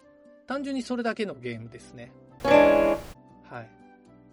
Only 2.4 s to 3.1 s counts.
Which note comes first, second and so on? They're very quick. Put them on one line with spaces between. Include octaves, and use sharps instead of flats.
C#4 E3 D4 G#3